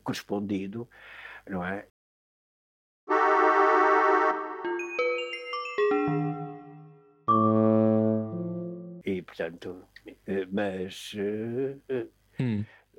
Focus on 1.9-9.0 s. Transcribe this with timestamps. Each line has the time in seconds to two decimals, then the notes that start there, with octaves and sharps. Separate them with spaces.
3.09 D#4 F#4 G4 A4
4.65 F4
4.79 D#7
4.99 B4
5.18 F7
5.33 C7
5.53 D6
5.65 E7
5.78 G#4
5.91 D4
6.08 D#3
7.28 A2 C#6 D6
8.32 F3